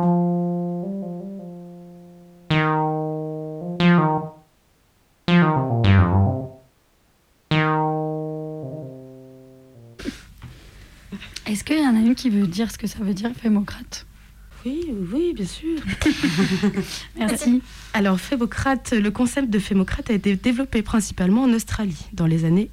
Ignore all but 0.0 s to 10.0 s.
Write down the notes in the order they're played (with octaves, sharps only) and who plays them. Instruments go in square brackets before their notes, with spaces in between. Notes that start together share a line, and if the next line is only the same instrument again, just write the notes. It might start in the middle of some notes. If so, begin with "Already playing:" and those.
Already playing: [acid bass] F3
G3
F3
G3
F3
D#3
F3
F3
D#3
F3
D#3
C3
A#2
G2
F2
G2
C3
D#3
C3
D#3
C3
A#2